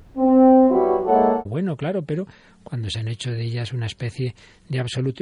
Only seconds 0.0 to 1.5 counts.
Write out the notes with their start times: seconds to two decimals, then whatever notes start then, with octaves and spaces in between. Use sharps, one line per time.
0.17 C4
0.70 F#3 G3 B3 E4 F#4
1.06 G#3 A#3 E4 A4 C#5 F#5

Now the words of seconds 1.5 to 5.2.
bueno, claro, pero cuando se han hecho de ellas una especie de absoluto.